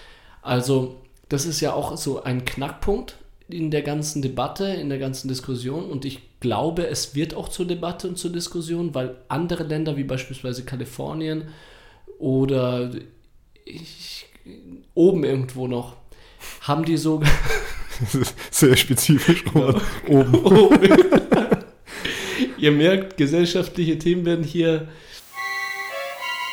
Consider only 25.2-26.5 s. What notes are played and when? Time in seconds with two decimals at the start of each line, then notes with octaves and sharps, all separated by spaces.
25.34 G4 C#6 B6 C7
25.90 C#5 D5 E5 F5
26.18 B5 C6 F6 C#7